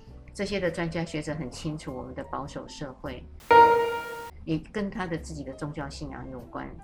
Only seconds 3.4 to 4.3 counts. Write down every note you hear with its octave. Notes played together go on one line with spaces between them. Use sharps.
A#4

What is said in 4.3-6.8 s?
也跟他的自己的宗教信仰有关，